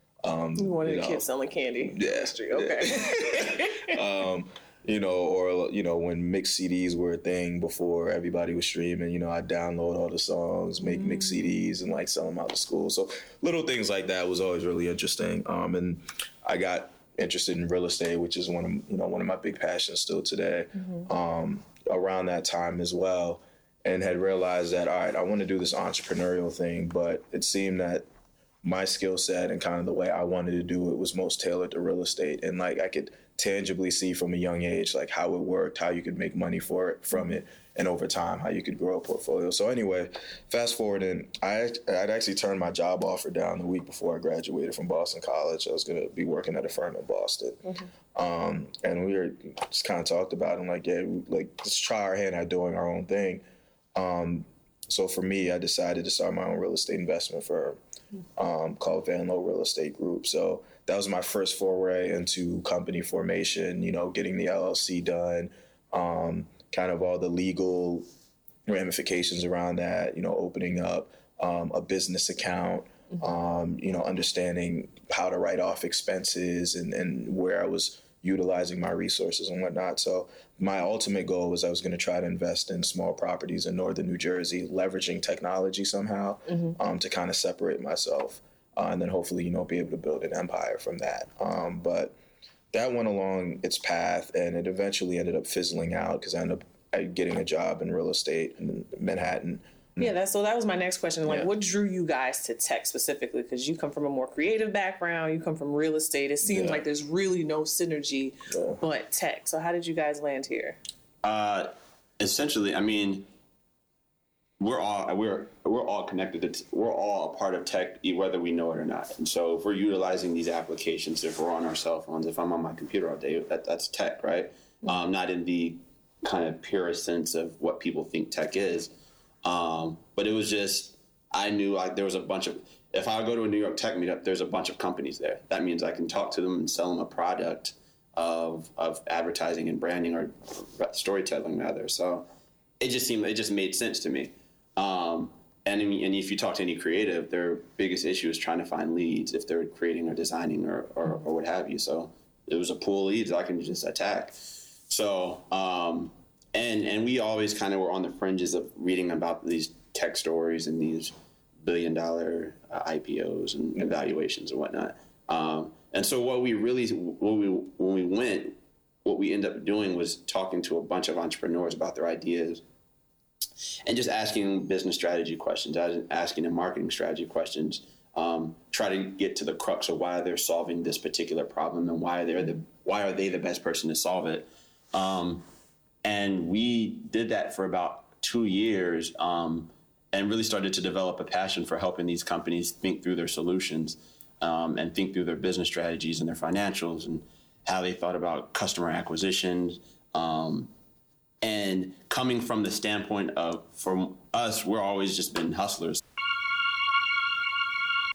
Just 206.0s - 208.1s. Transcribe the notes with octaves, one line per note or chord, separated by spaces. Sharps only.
C#6 F6